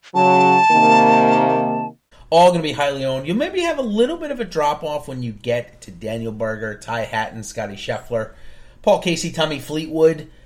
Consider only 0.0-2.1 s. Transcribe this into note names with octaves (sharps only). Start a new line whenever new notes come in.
C#3 F#3 A5
C3 D#3 A#3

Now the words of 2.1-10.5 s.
All going to be highly owned. You maybe have a little bit of a drop off when you get to Daniel Berger, Ty Hatton, Scotty Scheffler, Paul Casey, Tommy Fleetwood.